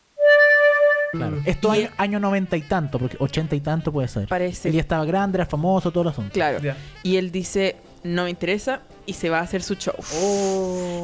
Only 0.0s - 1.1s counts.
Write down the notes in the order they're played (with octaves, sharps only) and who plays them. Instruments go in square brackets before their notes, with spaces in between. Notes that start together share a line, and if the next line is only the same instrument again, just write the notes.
[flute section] D5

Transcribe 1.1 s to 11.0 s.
Claro. Esto Y año, 90 y tanto, porque 80 y tanto puede ser. Parece. Él ya estaba grande, era famoso, todo el asunto. Claro. Y él dice, no me interesa, y se va a hacer su show. Oh.